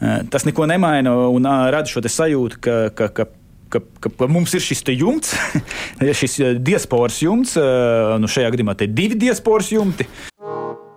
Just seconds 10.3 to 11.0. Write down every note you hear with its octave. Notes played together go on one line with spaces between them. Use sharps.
A#2 D#3 G#3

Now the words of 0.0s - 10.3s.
tas neko nemaina un rada šo sajūtu, ka, ka, ka ka, ka, ka mums ir šis jumts, šis eh, diasporas jumts. Eh, nu šajā gadījumā te ir divi diasporas jumti.